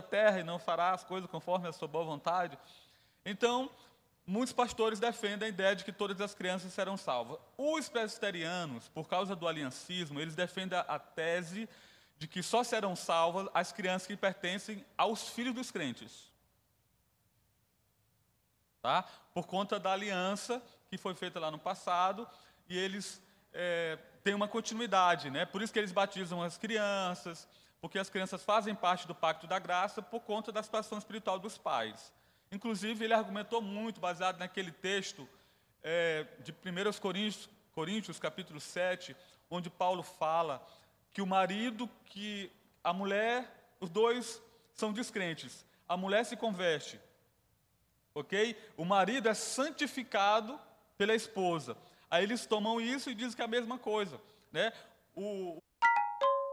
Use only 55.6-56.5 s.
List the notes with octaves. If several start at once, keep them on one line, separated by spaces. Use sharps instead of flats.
A#5 F6 B6
G#5
C#5 C6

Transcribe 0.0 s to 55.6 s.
terra e não fará as coisas conforme a sua boa vontade. Então, muitos pastores defendem a ideia de que todas as crianças serão salvas. Os presbiterianos, por causa do aliancismo, eles defendem a tese de que só serão salvas as crianças que pertencem aos filhos dos crentes. Tá? Por conta da aliança que foi feita lá no passado, e eles é, tem uma continuidade, né? Por isso que eles batizam as crianças, porque as crianças fazem parte do pacto da graça por conta da situação espiritual dos pais. Inclusive, ele argumentou muito, baseado naquele texto é, de 1 Coríntios, Coríntios, capítulo 7, onde Paulo fala que o marido, que a mulher, os dois são descrentes. A mulher se converte, ok? O marido é santificado pela esposa. Aí eles tomam isso e dizem que é a mesma coisa. Né? O,